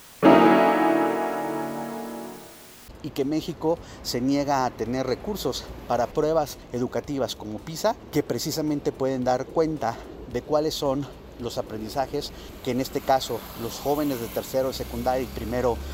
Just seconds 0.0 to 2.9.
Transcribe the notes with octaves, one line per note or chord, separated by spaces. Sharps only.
D3 F#3 A#3 C#4 D#4 E4